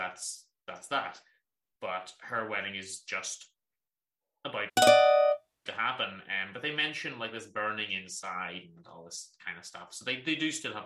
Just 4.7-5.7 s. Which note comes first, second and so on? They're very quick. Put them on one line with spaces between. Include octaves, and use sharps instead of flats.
F#5 D#5 D5